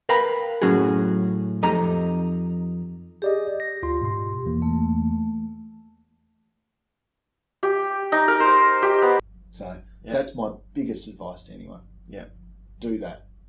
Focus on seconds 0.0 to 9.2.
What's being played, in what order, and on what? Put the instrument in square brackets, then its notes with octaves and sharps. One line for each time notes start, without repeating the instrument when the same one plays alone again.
[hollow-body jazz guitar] A#4 B4 F5 G5 A#5 B5
A2 F#3 C#4 F#4 G#4
F2 D#4 G4 A4 A#5
[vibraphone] G4 [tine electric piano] G#4 D5 D#5
[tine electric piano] A#6
D2 F4 C6
G#2 B2 C6
E2 E3 A#3
[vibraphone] A3
[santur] G4
D#4
A#4
C5
G4
B3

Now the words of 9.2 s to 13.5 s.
So Yeah. that's my biggest advice to anyone. Yeah. Do that.